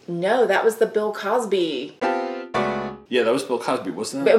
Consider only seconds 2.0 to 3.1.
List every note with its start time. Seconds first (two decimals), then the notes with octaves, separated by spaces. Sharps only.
2.01 B3 C4 F4 G4 A5
2.54 C#2 A3 B3 F#4 D5 D6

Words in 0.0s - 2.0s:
No, that was the Bill Cosby.